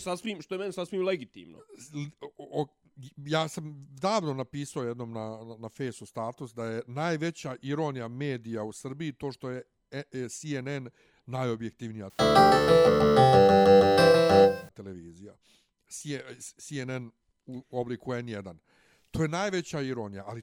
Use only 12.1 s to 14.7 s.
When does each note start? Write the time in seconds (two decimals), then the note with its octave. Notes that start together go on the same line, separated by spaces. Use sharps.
12.19 D2 E4
12.35 D2 G4
12.52 D2 A4
12.68 E3
12.85 D2
13.01 D2
13.17 C3
13.33 G2
13.49 G2
13.66 G2
13.81 G2
13.98 E3 C5
14.14 E3
14.30 G2